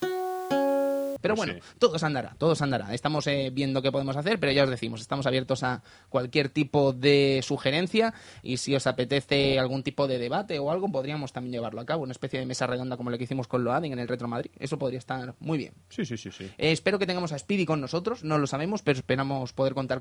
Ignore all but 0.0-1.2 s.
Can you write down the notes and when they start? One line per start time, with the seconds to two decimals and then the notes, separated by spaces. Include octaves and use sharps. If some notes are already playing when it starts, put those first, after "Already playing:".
0.02 F#4
0.51 C#4